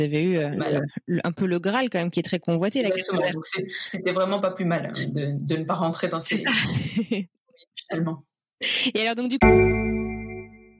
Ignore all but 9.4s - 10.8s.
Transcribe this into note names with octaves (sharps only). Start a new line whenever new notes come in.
G#1 A3 F#4 C7 D7